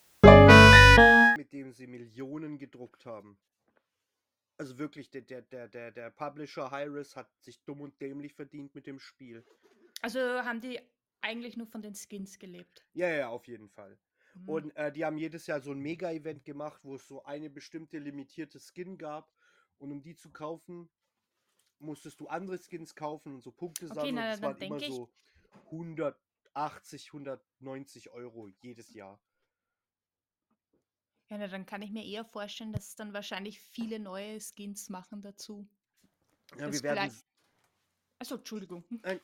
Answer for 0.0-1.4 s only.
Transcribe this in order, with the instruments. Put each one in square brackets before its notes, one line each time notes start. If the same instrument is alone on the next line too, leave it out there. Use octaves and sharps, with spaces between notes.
[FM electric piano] G1 C#4 [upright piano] G#4 D5
[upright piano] A3 [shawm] B4
[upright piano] A6 A#6
[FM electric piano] A#3 [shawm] G#5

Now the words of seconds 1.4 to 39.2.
mit dem sie Millionen gedruckt haben. Also wirklich, der, der, der, der, der Publisher Hyris hat sich dumm und dämlich verdient mit dem Spiel. Also haben die eigentlich nur von den Skins gelebt. Ja, ja, auf jeden Fall. Hm. Und äh, die haben jedes Jahr so ein Mega-Event gemacht, wo es so eine bestimmte limitierte Skin gab. Und um die zu kaufen, musstest du andere Skins kaufen und so Punkte Okay, sammeln. na, und das waren immer so 180, 190 Euro jedes Jahr. Ja, na, dann kann ich mir eher vorstellen, dass es dann wahrscheinlich viele neue Skins machen dazu. Ja, Das wir werden Achso, Entschuldigung. Nein,